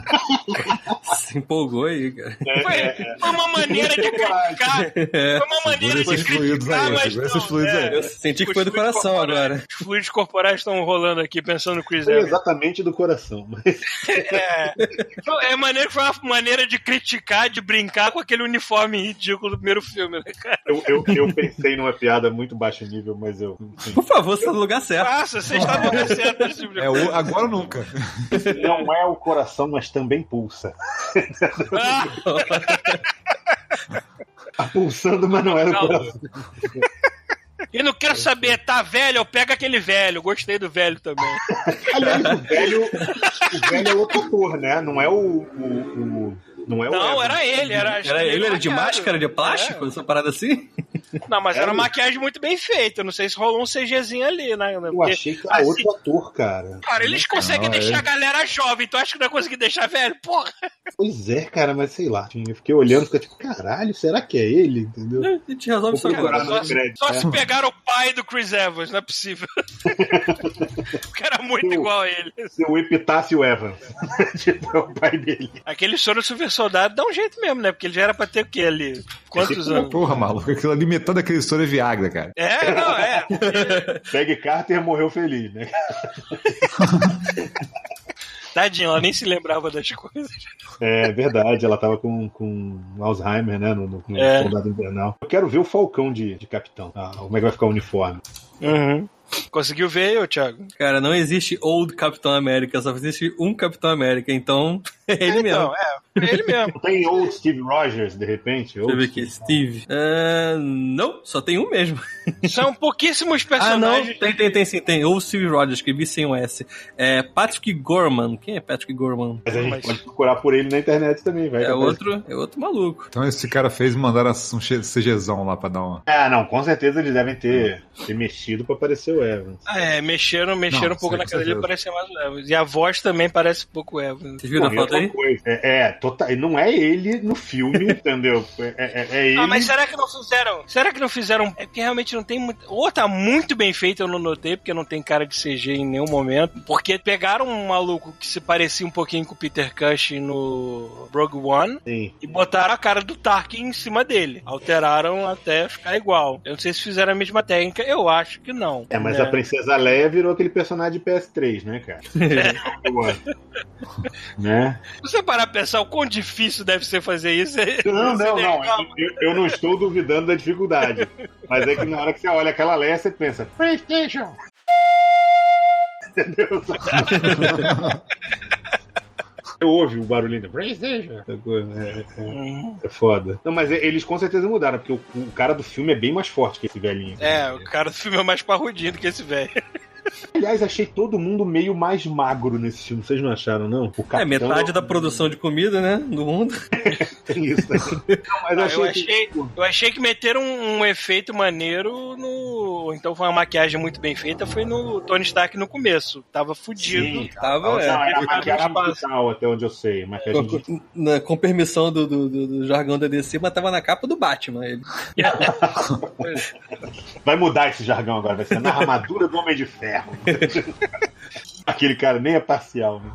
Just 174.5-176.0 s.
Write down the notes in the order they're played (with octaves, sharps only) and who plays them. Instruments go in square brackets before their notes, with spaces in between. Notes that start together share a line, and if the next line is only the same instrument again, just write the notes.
[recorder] F5